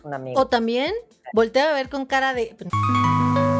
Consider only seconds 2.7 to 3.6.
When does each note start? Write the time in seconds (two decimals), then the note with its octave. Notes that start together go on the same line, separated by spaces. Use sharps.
2.73 G#2 C#6
2.83 D#6
2.89 B3
2.95 C#6
3.04 D#3 B5
3.20 B3
3.36 C#5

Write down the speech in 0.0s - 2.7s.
un amigo. O también, voltea a ver con cara de,